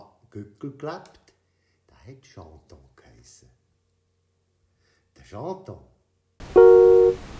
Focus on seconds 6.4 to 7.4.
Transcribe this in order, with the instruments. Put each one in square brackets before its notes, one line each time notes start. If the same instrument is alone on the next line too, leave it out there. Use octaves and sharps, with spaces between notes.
[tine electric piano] F#4 A#4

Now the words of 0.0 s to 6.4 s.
Göckel gelebt, der hat Chanton geheissen. Der Chanton